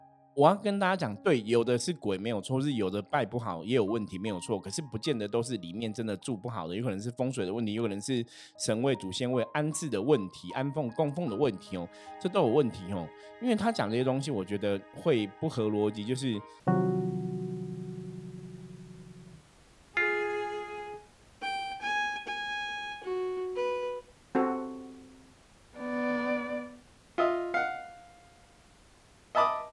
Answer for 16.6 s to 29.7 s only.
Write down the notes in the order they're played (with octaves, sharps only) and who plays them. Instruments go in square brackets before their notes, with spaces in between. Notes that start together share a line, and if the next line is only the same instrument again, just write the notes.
[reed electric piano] C3 D#3 F3 F#3 F#4
[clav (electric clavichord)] F4 [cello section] G#4
[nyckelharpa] G5
G#5
G#5
F#4
B4
[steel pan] C4 F#4 A4
[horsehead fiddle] B3 D5
[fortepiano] F4 D#5 E5
F5 F#5
D#5 E5 A5 B5 D6 D#6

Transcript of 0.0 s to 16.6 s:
我要跟大家讲，对，有的是鬼没有错，是有的拜不好也有问题没有错，可是不见得都是里面真的住不好的，有可能是风水的问题，有可能是神位祖先位安置的问题、安奉供奉的问题哦，这都有问题哦。因为他讲这些东西，我觉得会不合逻辑，就是